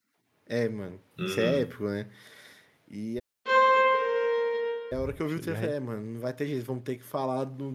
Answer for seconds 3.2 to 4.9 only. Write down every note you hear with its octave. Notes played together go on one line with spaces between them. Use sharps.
C5
A#4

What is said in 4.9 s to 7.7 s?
a hora que eu vi o trailer, eu É. falei, é, mano, não vai ter jeito, vamos ter que falar no